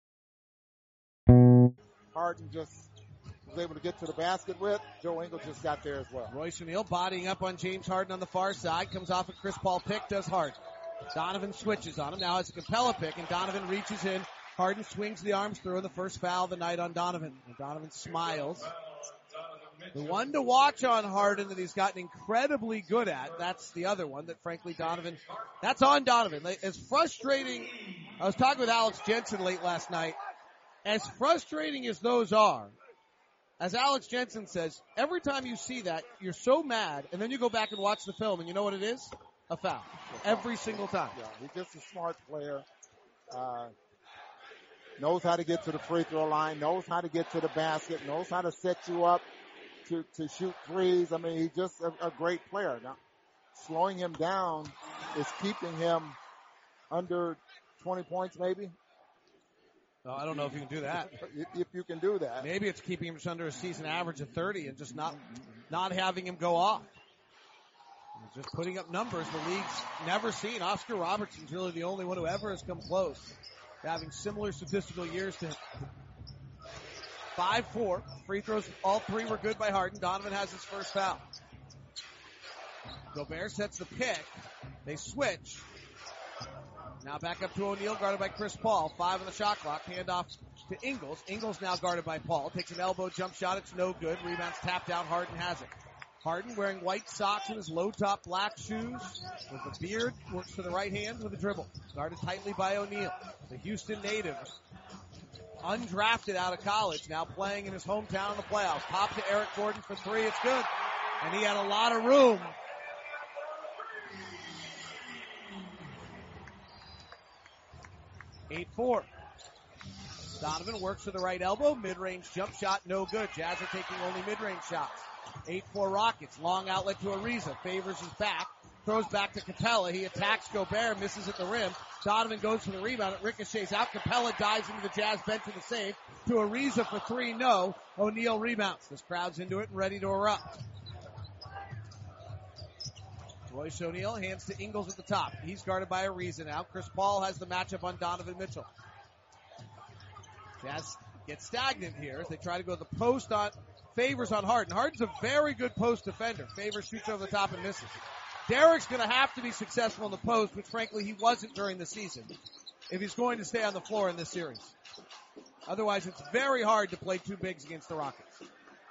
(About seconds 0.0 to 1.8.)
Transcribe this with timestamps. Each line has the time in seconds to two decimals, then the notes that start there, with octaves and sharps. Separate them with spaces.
1.29 B2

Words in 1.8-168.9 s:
Harden just was able to get to the basket with, Joe Ingles just got there as well. Royce O'Neale bodying up on James Harden on the far side, comes off a Chris Paul pick, does Harden. Donovan switches on him. Now it's a Capela pick and Donovan reaches in. Harden swings the arms through and the first foul of the night on Donovan. And Donovan smiles. The one to watch on Harden that he's gotten incredibly good at, that's the other one that frankly Donovan, that's on Donovan. As frustrating, I was talking with Alex Jensen late last night, as frustrating as those are, as Alex Jensen says, every time you see that, you're so mad, and then you go back and watch the film, and you know what it is? A foul. Every single time. Yeah, he's just a smart player. Uh, knows how to get to the free throw line, knows how to get to the basket, knows how to set you up to, to shoot threes. I mean, he's just a, a great player. Now, slowing him down is keeping him under 20 points maybe. No, I don't know if you can do that. If you can do that. Maybe it's keeping him just under a season average of 30 and just not, not having him go off. Just putting up numbers the league's never seen. Oscar Robertson's really the only one who ever has come close to having similar statistical years to him. 5-4. Free throws, all three were good by Harden. Donovan has his first foul. Gobert sets the pick. They switch. Now back up to O'Neale, guarded by Chris Paul. Five on the shot clock. Handoff to Ingles. Ingles now guarded by Paul. Takes an elbow jump shot. It's no good. Rebounds tapped out. Harden has it. Harden wearing white socks and his low top black shoes with a beard. Works to the right hand with a dribble. Guarded tightly by O'Neale. The Houston native. Undrafted out of college. Now playing in his hometown in the playoffs. Pop to Eric Gordon for three. It's good. And he had a lot of room. Eight four. Donovan works to the right elbow. Mid-range jump shot, no good. Jazz are taking only mid-range shots. 8-4 Rockets. Long outlet to Ariza. Favors his back. Throws back to Capela. He attacks Gobert, misses at the rim. Donovan goes for the rebound. It ricochets out. Capela dives into the Jazz bench in the save. To Ariza for three, no. O'Neale rebounds. This crowd's into it and ready to erupt. Royce O'Neale hands to Ingles at the top. He's guarded by Ariza now. Chris Paul has the matchup on Donovan Mitchell. Jazz get stagnant here as they try to go the post on Favors on Harden. Harden's a very good post defender. Favors shoots over the top and misses. Derrick's going to have to be successful in the post, which frankly he wasn't during the season, if he's going to stay on the floor in this series. Otherwise, it's very hard to play two bigs against the Rockets.